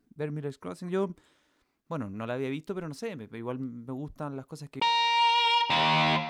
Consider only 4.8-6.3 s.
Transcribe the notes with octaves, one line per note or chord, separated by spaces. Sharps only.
A#4
D#2